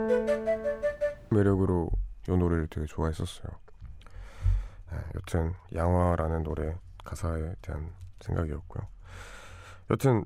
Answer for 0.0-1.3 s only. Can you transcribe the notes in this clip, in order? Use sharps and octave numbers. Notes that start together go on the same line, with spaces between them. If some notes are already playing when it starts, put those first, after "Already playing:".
Already playing: A3
B4
D5
E5
D5
D5
D5